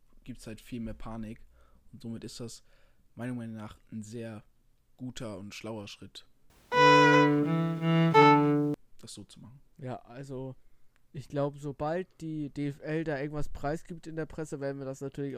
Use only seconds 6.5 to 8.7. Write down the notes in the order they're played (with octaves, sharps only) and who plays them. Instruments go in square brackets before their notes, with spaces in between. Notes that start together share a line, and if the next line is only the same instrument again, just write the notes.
[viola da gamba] D3 [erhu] B4
[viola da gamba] E3
E3
[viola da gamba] D3 [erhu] A4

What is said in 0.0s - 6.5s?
gibt es halt viel mehr Panik. Und somit ist das meiner Meinung nach ein sehr guter und schlauer Schritt,